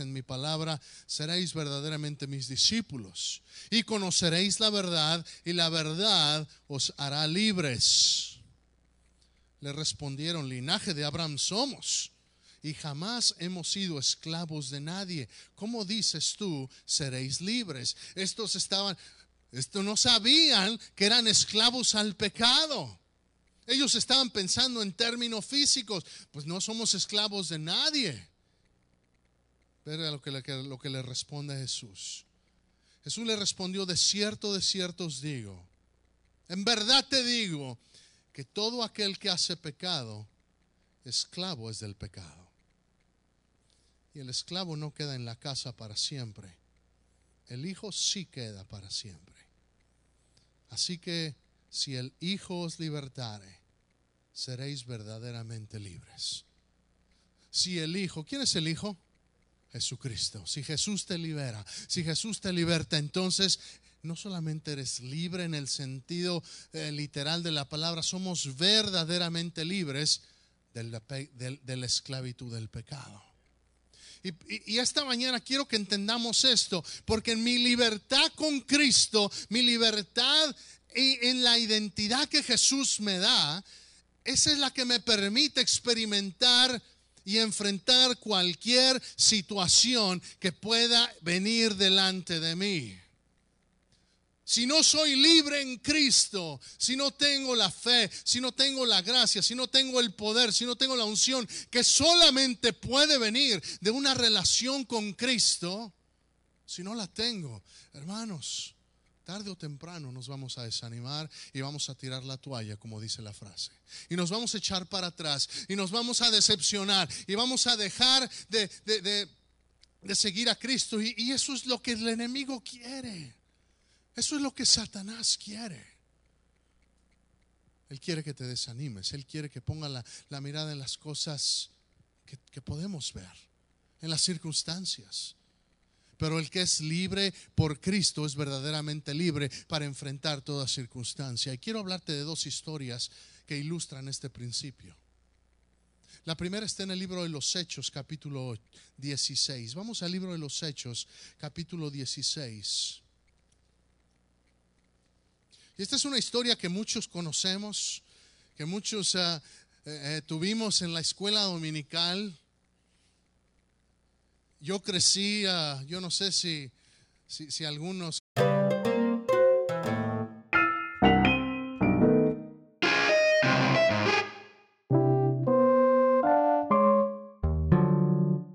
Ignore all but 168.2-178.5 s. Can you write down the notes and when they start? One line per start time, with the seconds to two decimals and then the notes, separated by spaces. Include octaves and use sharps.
168.36 C#3 G3 B4
168.71 C5
168.85 A#3 C4
169.29 F#4 C5
169.69 E3
169.83 D#2 A2
170.53 E6 F6 A6 C7 D#7
171.02 C2 G2 F#5 B6 F7
171.25 C4 D#7 G7
171.81 B1 G2 D7
172.01 D#3 A3 B3 D#4
172.83 F4 G#4
173.09 D#5
173.44 C#2 C3
173.76 E5
173.90 G#2
174.06 G4 G#4
174.91 C3 D4 E4 G4
175.48 B3 C5
176.23 D4 F5 F#5 A5
176.71 G#3 C#5 C6 D6
177.43 D#2
177.72 D3 F3 F#3